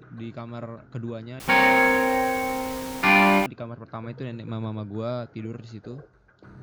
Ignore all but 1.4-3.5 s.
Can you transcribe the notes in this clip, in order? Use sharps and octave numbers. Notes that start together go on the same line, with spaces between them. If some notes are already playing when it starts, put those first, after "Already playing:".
C4 A#4 C#5
G3 D4 F4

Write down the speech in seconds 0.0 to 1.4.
di kamar keduanya.